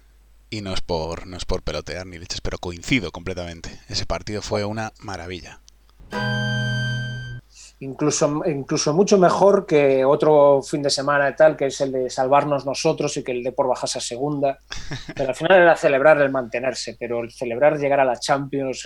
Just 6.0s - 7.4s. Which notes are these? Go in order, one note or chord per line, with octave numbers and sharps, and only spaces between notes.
B2 G#3 B4 G6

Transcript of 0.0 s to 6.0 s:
Y no es por, no es por pelotear ni leches, pero coincido completamente. Ese partido fue una maravilla.